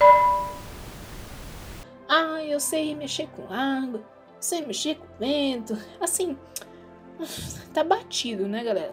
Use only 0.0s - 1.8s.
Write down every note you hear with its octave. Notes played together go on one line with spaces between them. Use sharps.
D5 B5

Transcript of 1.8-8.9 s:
Ah, eu sei mexer com água sem mexer com vento. Assim, tá batido, né, galera?